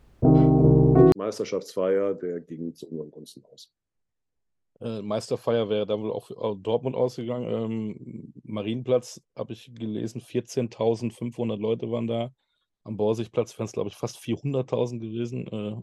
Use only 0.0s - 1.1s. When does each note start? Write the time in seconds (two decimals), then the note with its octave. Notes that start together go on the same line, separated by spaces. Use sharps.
0.22 C2 C3 D#3
0.59 C2 C3 D#3
0.95 C#3 E3 F#4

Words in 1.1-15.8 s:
Meisterschaftsfeier, der ging zu unseren Gunsten aus. Äh, Meisterfeier wäre dann wohl auch für Dortmund ausgegangen. Ähm, Marienplatz habe ich gelesen, 14.500 Leute waren da. Am Borsigplatz wären es, glaube ich, fast 400.000 gewesen. Äh,